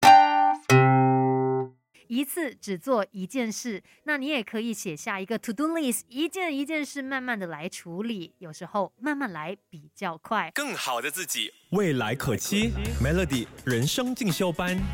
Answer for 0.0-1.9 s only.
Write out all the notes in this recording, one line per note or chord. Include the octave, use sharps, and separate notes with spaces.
D4 G5 A#5
C3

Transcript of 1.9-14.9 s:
一次只做一件事，那你也可以写下一个 to do list，一件一件事慢慢的。来处理，有时候慢慢来比较快。更好的自己，未来可期。Melody 人生进修班